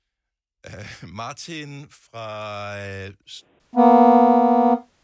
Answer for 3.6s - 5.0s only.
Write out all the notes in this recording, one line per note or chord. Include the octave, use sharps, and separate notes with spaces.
A#3 B3